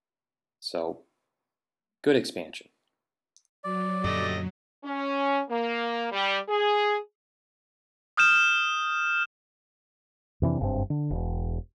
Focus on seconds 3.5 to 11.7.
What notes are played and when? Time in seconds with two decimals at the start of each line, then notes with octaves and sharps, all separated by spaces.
3.64 F#3 D5
4.04 F#2 A#2 D3 G3 A3 D#5
4.84 C#4
5.49 A#3
6.12 G3
6.49 G#4
8.17 D#6 F6 G6 E7
10.42 F2 C3 E3 D4
10.60 F#1 G2 C#3 C4
10.90 D3
11.10 E1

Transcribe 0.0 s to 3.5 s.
So, good expansion.